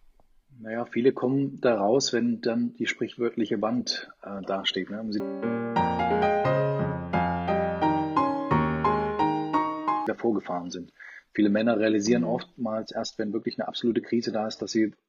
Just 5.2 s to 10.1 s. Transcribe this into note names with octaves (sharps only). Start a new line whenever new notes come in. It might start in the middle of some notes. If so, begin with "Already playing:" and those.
Already playing: G3 C#4
A#2
F2 G5 A#5
F5 G#5
G#3
D#5 G5
C#3 C5 D#5
F2
F2 F5 G#5
G3 D#5 G5
D#3 G5 A#5
C#4 G#5 C6
D#2 A#5 C#6
G#3 G#5 C6
D#3 G5 A#5
D#4 A#5 C#6
G#5 C6